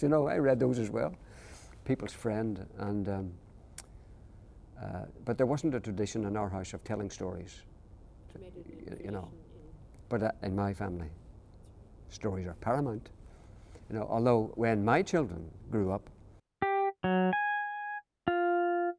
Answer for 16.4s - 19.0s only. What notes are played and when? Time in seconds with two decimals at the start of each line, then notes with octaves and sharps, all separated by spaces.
16.62 G4
17.04 F#3
17.33 G#5
18.28 F4